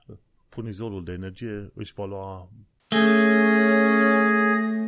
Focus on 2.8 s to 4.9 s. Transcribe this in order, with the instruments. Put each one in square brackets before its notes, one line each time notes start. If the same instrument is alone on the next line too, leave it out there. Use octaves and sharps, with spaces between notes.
[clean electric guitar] A3 [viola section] C#4 [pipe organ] G#4 A#6